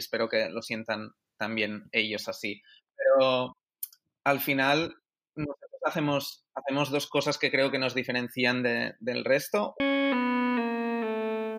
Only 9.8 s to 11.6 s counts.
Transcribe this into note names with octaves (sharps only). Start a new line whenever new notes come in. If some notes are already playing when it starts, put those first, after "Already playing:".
Already playing: C#4
B3
A#3
A3